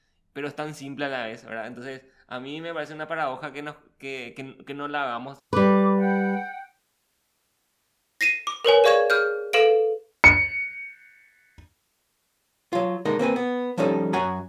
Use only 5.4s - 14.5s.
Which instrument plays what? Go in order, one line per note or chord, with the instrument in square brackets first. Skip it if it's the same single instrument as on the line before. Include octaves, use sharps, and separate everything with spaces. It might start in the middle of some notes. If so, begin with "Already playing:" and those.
[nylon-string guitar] G3 B4 [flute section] D6
[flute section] F#5 G5
[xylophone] A#6 C7 D#7 E7
D6
A#4 B4 C#5 G#5
G#4 D5 F5 C#6 G#6 E7
G#4 F6 G6
A4 B4 F5 D7
[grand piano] C#7
[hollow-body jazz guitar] F#3 F4
D3 G#3 D#4 A#4
A#3 C4 B4 G#5
B3
F3 G3 C#4 D#4 A4
F#2 F#4 F#5 G#5 A#5